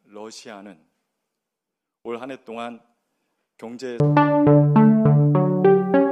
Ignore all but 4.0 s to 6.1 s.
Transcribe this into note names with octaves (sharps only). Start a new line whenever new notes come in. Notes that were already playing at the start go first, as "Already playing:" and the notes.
Already playing: D3
D4
D3
A3
D3
F#3
G4
C#4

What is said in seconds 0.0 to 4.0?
러시아는 올한해 동안 경제